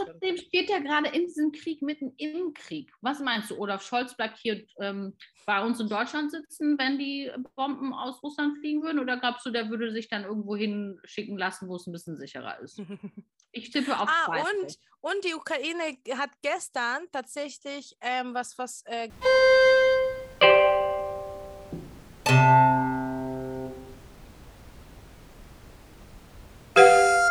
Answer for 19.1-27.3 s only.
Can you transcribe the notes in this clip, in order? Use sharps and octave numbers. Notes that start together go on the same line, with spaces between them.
C5
G4 C5 D5
C3 A5
G4 B4 F5 F#5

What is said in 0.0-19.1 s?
Außerdem steht er gerade in diesem Krieg mitten im Krieg. Was meinst du? Olaf Scholz bleibt hier ähm, bei uns in Deutschland sitzen, wenn die Bomben aus Russland fliegen würden? Oder glaubst du, der würde sich dann irgendwo hinschicken lassen, wo es ein bisschen sicherer ist? Ich tippe auf ah, und, und die Ukraine hat gestern tatsächlich ähm, was, was äh,